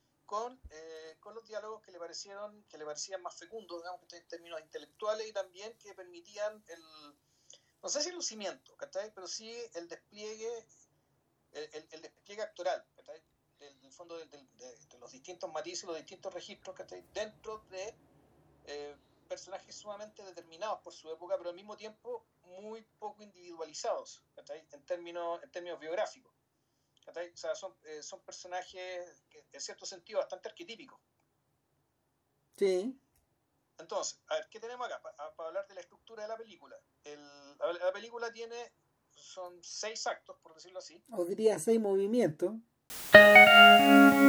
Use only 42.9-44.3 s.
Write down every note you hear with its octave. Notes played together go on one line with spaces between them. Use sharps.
G#3 D#5
F#5
G#3 F5
C#4
C#4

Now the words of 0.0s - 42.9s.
con, eh, con los diálogos que le parecieron que le parecían más fecundos, digamos, en términos intelectuales y también que permitían el, no sé si el lucimiento, pero sí el despliegue, el, el, despliegue actoral, Del, fondo de, los distintos matices, los distintos registros, Dentro de eh, personajes sumamente determinados por su época, pero al mismo tiempo muy poco individualizados, En términos, en términos biográficos. O sea, son, eh, son personajes en cierto sentido bastante arquetípicos. Sí. Entonces, a ver, ¿qué tenemos acá? Para hablar de la estructura de la película. El, la, película tiene, son seis actos, por decirlo así. O diría seis movimientos.